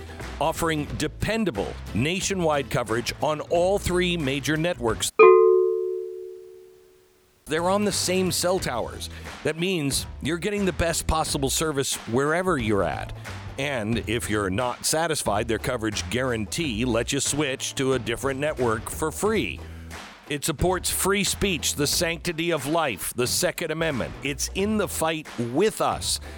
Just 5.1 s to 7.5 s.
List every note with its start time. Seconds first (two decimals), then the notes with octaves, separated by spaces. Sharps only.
5.19 F#4 A4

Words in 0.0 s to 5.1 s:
offering dependable nationwide coverage on all three major networks.